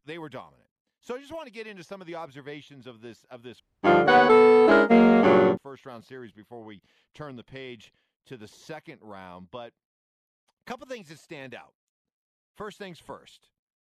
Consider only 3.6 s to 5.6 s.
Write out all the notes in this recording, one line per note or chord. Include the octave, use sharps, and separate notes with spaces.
G2 D3 F3 D#4 F4
D#2 B3 C#5 F#5
B3 A4
G#3 C#4 D4 E4 A#4
F#3 G#3 A#3
G2 A#2 C#3 F#3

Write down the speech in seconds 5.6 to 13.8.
first round series before we turn the page to the second round. But a couple things that stand out. First things first.